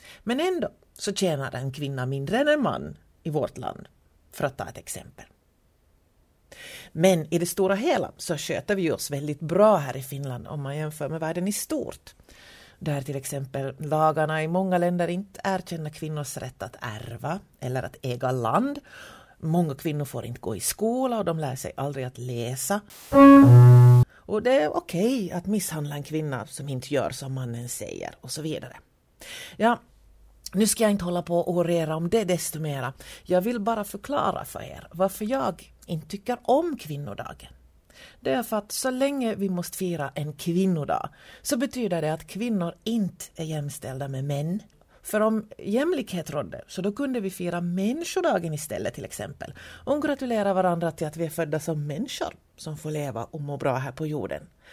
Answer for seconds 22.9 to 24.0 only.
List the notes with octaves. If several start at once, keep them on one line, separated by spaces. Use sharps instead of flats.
C#4
B2